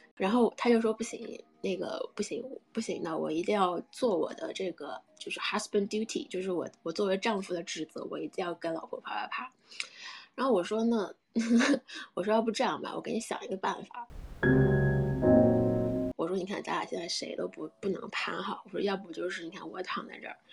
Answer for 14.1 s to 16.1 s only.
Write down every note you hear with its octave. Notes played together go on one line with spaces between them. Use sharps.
C#2 C3 F#3 G#6
A#2 F#3 C4 D#4